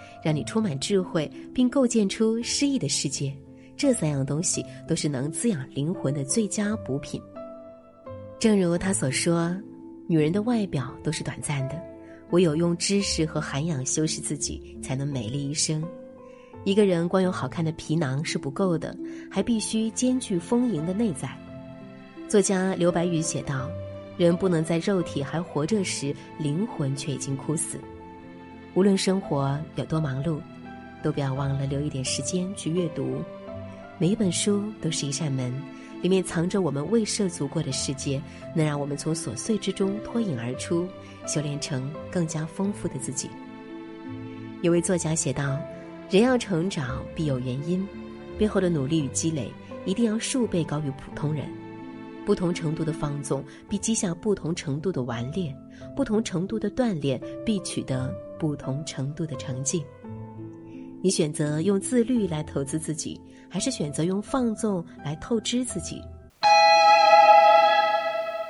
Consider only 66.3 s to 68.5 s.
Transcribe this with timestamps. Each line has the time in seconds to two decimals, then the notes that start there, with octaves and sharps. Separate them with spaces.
66.44 E5 G#5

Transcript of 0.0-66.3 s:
让你充满智慧，并构建出诗意的世界。这三样东西都是能滋养灵魂的最佳补品。正如他所说：“女人的外表都是短暂的，唯有用知识和涵养修饰自己，才能美丽一生。”一个人光有好看的皮囊是不够的，还必须兼具丰盈的内在。作家刘白羽写道：“人不能在肉体还活着时，灵魂却已经枯死。”无论生活有多忙碌，都不要忘了留一点时间去阅读。每一本书都是一扇门，里面藏着我们未涉足过的世界，能让我们从琐碎之中脱颖而出，修炼成更加丰富的自己。有位作家写道。人要成长，必有原因，背后的努力与积累一定要数倍高于普通人。不同程度的放纵，必积下不同程度的顽劣；不同程度的锻炼，必取得不同程度的成绩。你选择用自律来投资自己，还是选择用放纵来透支自己，